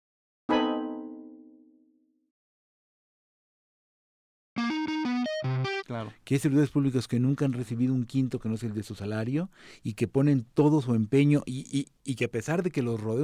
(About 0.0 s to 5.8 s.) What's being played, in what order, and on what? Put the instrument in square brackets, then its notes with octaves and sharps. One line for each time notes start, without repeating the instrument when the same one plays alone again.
[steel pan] B3 C4 D#4 A4 G#5 B5
[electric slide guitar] A#3
D#4
D#4
B3
D#5
C3
G4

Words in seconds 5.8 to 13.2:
Claro. Que hay servidores públicos que nunca han recibido un quinto que no es el de su salario y que ponen todo su empeño y, y que a pesar de que los rodea